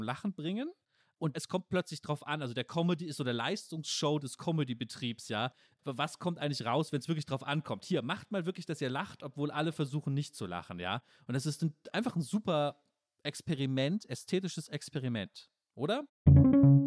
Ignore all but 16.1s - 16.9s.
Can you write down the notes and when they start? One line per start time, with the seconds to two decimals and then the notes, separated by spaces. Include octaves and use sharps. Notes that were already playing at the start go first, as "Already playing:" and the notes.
16.27 E2 C#3
16.36 C#4
16.44 C4
16.53 C#4
16.63 C#3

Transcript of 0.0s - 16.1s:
Lachen bringen. Und es kommt plötzlich drauf an, also der Comedy ist so der Leistungsshow des Comedy-Betriebs, ja. Was kommt eigentlich raus, wenn es wirklich drauf ankommt? Hier, macht mal wirklich, dass ihr lacht, obwohl alle versuchen nicht zu lachen, ja. Und das ist ein, einfach ein super Experiment, ästhetisches Experiment, oder?